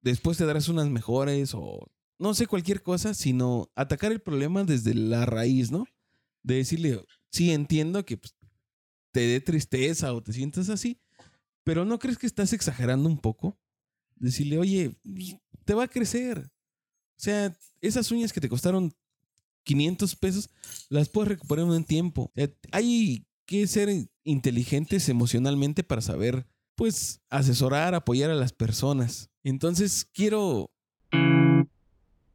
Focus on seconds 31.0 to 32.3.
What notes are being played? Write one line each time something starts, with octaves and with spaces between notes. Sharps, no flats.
C#3 E3